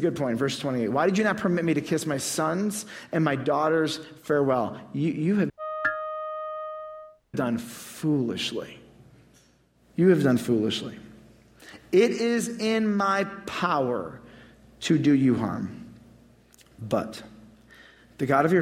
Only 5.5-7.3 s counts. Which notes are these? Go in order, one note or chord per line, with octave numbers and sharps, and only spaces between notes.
D#5
F6 G#6 A6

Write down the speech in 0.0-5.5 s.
a good point, verse 28. Why did you not permit me to kiss my sons and my daughters farewell? You, you have